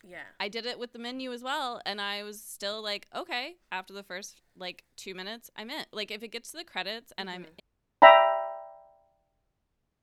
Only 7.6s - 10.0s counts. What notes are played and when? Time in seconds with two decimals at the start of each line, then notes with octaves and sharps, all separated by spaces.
8.02 D5 E5 G5 A#5 B5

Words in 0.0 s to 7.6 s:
yeah. I did it with the menu as well, and I was still like, okay, after the first like two minutes, I'm in. Like, if it gets to the credits and I'm mm-hmm.